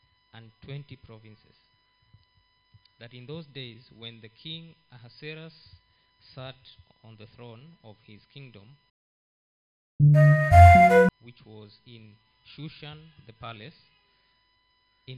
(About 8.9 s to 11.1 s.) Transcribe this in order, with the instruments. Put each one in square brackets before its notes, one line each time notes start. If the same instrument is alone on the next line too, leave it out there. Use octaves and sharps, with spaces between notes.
[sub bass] D3
[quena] D#5
[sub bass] F2 [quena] F5
[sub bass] F#3
[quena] B4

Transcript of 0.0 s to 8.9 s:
and twenty provinces. That in those days, when the king Ahasuerus sat on the throne of his kingdom,